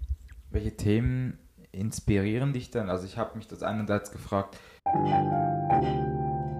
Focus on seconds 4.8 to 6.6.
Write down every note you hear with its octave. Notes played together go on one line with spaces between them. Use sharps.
G5
G2 D3 F3 G#5
G5
F5
D2 C3 F3 G5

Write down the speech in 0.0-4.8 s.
Welche Themen inspirieren dich dann? Also ich habe mich das einerseits gefragt